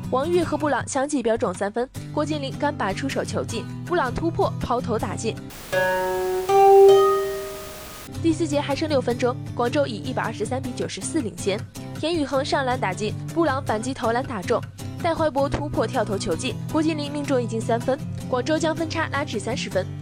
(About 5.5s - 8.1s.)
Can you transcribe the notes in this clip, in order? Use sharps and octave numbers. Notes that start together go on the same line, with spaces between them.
F#3
G4
D#5